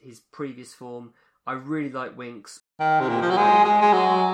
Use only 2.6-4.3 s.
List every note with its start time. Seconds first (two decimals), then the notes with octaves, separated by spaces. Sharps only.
2.80 D#3
3.00 C3
3.09 A#2
3.22 F3
3.30 F#3
3.37 G#3
3.65 G#3
3.82 G#3
3.93 F#3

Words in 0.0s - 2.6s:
his previous form. I really like Winks.